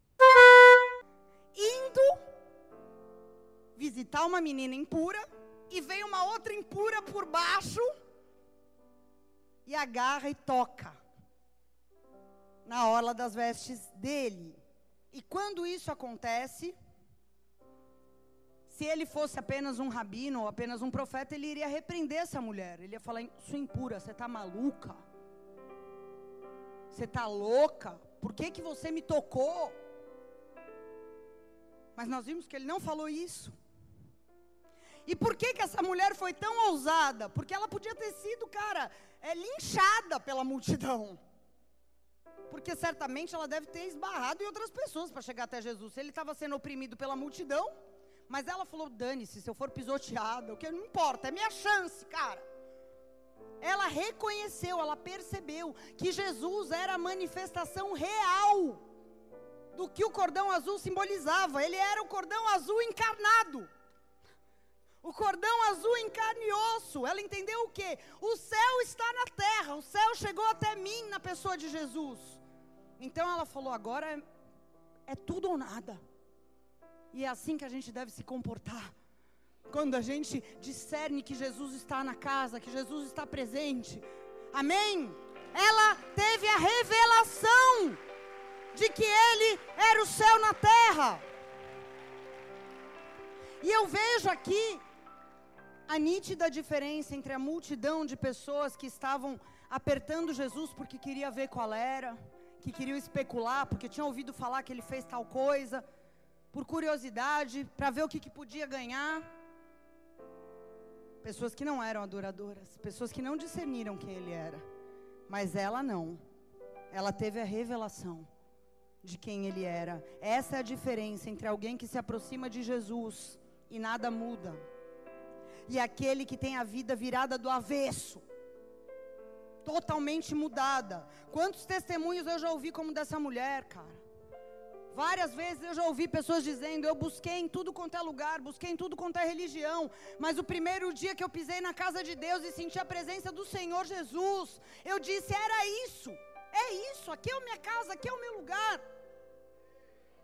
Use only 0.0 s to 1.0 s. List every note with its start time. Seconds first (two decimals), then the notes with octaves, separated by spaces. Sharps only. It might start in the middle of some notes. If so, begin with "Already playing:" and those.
0.21 C5
0.28 C6
0.35 B4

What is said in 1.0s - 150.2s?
Indo visitar uma menina impura e vem uma outra impura por baixo e agarra e toca na orla das vestes dele. E quando isso acontece, se ele fosse apenas um rabino ou apenas um profeta, ele iria repreender essa mulher. Ele ia falar: Sua impura, você está maluca? Você está louca? Por que, que você me tocou? Mas nós vimos que ele não falou isso. E por que, que essa mulher foi tão ousada? Porque ela podia ter sido, cara, é, linchada pela multidão. Porque certamente ela deve ter esbarrado em outras pessoas para chegar até Jesus. Ele estava sendo oprimido pela multidão, mas ela falou: dane-se, se eu for pisoteada, o que não importa, é minha chance, cara. Ela reconheceu, ela percebeu que Jesus era a manifestação real do que o cordão azul simbolizava. Ele era o cordão azul encarnado. O cordão azul em carne e osso. Ela entendeu o quê? O céu está na terra. O céu chegou até mim na pessoa de Jesus. Então ela falou: agora é, é tudo ou nada. E é assim que a gente deve se comportar. Quando a gente discerne que Jesus está na casa, que Jesus está presente. Amém? Ela teve a revelação de que Ele era o céu na terra. E eu vejo aqui a nítida diferença entre a multidão de pessoas que estavam apertando Jesus porque queria ver qual era, que queriam especular porque tinham ouvido falar que ele fez tal coisa, por curiosidade, para ver o que, que podia ganhar. Pessoas que não eram adoradoras, pessoas que não discerniram quem ele era. Mas ela não. Ela teve a revelação de quem ele era. Essa é a diferença entre alguém que se aproxima de Jesus e nada muda e aquele que tem a vida virada do avesso, totalmente mudada. Quantos testemunhos eu já ouvi como dessa mulher, cara? Várias vezes eu já ouvi pessoas dizendo: Eu busquei em tudo quanto é lugar, busquei em tudo quanto é religião, mas o primeiro dia que eu pisei na casa de Deus e senti a presença do Senhor Jesus, eu disse: Era isso, é isso, aqui é a minha casa, aqui é o meu lugar.